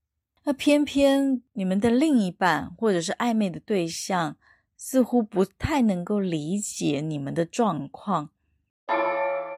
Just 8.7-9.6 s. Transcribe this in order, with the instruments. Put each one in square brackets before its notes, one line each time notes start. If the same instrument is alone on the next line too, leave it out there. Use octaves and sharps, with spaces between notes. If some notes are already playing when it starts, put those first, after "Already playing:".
[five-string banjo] E3 F4 A4 [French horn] C#5 [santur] A5 D6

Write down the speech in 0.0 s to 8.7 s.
那偏偏你们的另一半或者是暧昧的对象似乎不太能够理解你们的状况，